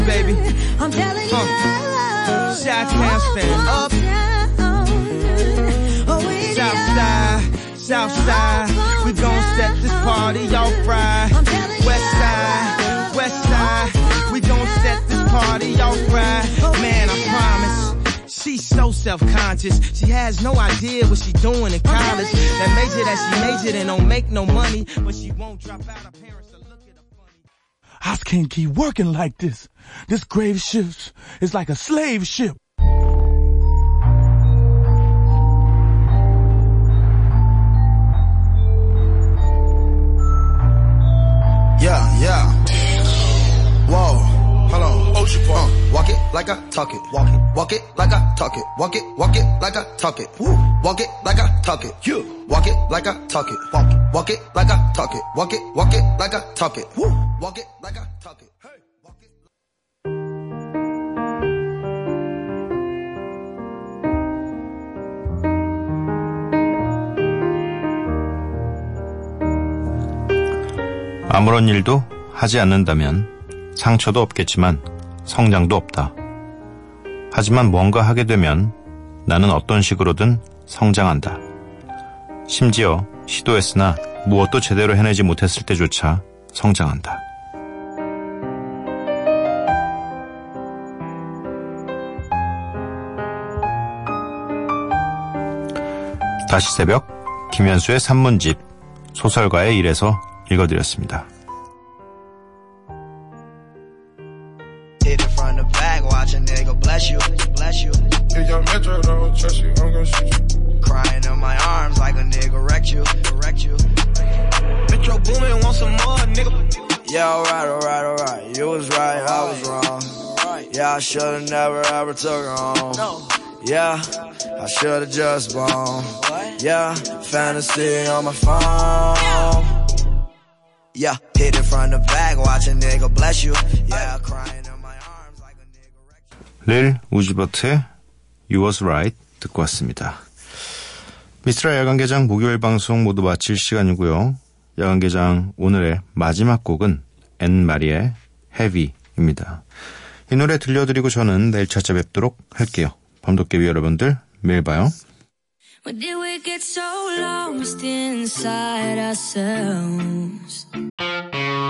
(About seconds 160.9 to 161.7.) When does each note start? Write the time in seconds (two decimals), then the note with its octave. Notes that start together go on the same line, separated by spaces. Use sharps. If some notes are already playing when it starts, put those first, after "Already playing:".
161.00 F3
161.34 C#3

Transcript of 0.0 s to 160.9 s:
baby. I'm telling you, Huh. Chi-town all stand up. South side, we gon' set this party off right. West side, west side, we gon' set this party off right. Man, I promise. She's so self-conscious. She has no idea what she doing in college. That major that she majored in don't make no money, but she won't drop out. Her parents will look at her funny. I can't keep working like this. This grave shift is like a slave ship. Talk it. Walk it, walk it like I talk it. Walk it, walk it like I talk it. Woo. Walk it like I talk it. You walk it like I talk it. Walk it, walk it like I talk it. Walk it, walk it like I talk it. Woo. Walk it like I talk it. Hey. Walk it. 아무런 일도 하지 않는다면 상처도 없겠지만 성장도 없다. 하지만 뭔가 하게 되면 나는 어떤 식으로든 성장한다. 심지어 시도했으나 무엇도 제대로 해내지 못했을 때조차 성장한다. 다시 새벽 김현수의 산문집 소설가의 일에서 읽어드렸습니다. Hit it from the back, watch a nigga bless you, bless you. If your metro don't trust you, I'm gonna shoot you. Crying in my arms like a nigga wrecked you, wrecked you. Metro Boomin want some more, nigga. Yeah, alright, alright, alright. You was right, I was wrong. Yeah, I should've never ever took her home. Yeah, I should've just blown. Yeah, fantasy on my phone. Yeah, hit it from the back, watch a nigga bless you. Yeah, crying 릴 우지 버트의 You Was Right 듣고 왔습니다. 미쓰라 야간개장 목요일 방송 모두 마칠 시간이고요. 야간개장 오늘의 마지막 곡은 앤 마리의 Heavy입니다. 이 노래 들려드리고 저는 내일 찾아뵙도록 할게요. 밤도깨비 여러분들 매일 봐요. When did we get so lost inside ourselves?